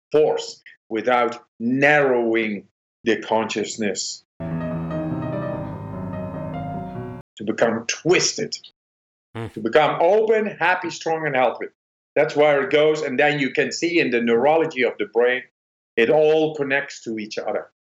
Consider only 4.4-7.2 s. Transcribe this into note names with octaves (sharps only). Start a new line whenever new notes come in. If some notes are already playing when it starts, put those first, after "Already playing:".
Already playing: A1 E2 E5
E2
D#5
E2
D#3 D#5
C3
D#5
G3 D5
D#5
G#1
G#1
F#2
F#2 D#5
G#1 D#5
G#1 F5
F#3
B2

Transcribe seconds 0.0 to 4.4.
force, without narrowing the consciousness